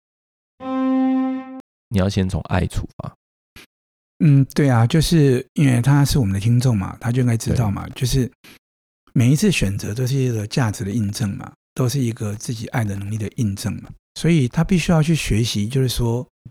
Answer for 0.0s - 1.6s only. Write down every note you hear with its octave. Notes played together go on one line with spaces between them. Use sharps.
C4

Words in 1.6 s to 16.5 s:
你要先从爱出发？嗯，对啊，就是因为他是我们的听众嘛，他就应该知道嘛，就是每一次选择都是一个价值的印证嘛，都是一个自己爱的能力的印证嘛，所以他必须要去学习，就是说